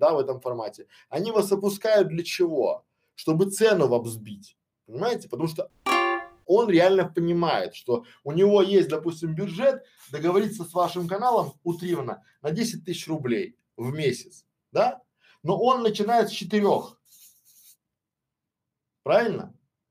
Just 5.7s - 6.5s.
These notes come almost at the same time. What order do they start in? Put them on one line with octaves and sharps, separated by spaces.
G4 C#5 F4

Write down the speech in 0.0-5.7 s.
да, в этом формате. Они вас опускают для чего? Чтобы цену вам сбить. Понимаете? Потому что